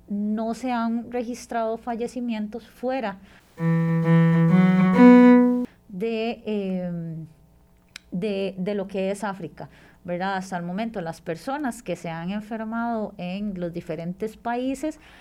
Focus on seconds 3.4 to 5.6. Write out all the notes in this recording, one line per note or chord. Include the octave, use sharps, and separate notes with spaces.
E3
E3
F#3
B3